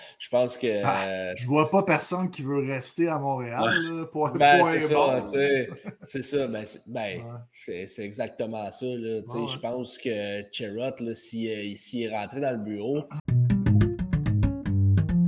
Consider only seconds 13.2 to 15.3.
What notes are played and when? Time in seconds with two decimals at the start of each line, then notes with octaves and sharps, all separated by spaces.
13.28 B2
13.50 G3
13.66 G#2
13.81 F4
13.99 F#3
14.13 D3
14.26 G#2
14.43 C#4
14.65 G2
14.97 D#3
15.09 F3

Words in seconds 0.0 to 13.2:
Je pense que. Ah, euh, je vois pas personne qui veut rester à Montréal. point, ben, c'est ça, c'est ça. Ben, ben c'est exactement ça. Là, Je pense que Cherot, s'il si est rentré dans le bureau,